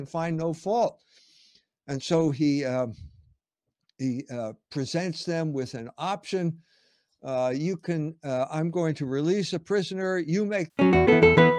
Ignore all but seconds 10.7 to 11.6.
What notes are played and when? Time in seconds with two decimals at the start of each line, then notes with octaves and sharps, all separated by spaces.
10.79 F#3 C#4
10.93 E2 F#4
11.07 E3 B3 A4
11.22 E2 A4
11.37 E3 B3 B4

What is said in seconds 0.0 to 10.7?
find no fault. And so he, um, he uh, presents them with an option uh, you can, uh, I'm going to release a prisoner. You make